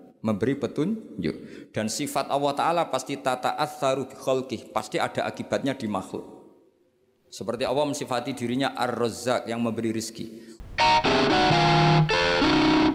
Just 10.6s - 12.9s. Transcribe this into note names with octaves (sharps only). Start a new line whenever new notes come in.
D#5 F#5 A#5
B3 C4 D4 G4 G#4 E5
D#4 F#4 D5 F#5
D#3 F4 F5 G#5
A4 C5
C#4 D#4 F#4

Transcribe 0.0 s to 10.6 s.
memberi petunjuk. Dan sifat Allah Ta'ala pasti tata atharu kholkih, pasti ada akibatnya di makhluk. Seperti Allah mensifati dirinya ar-razzaq yang memberi rizki.